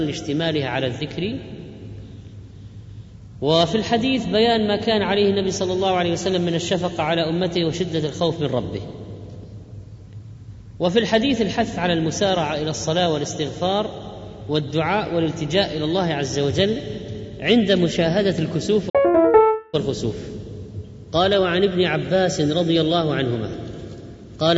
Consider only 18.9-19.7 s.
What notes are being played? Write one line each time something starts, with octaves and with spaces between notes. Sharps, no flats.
C#5
F4
E4
A#4
A4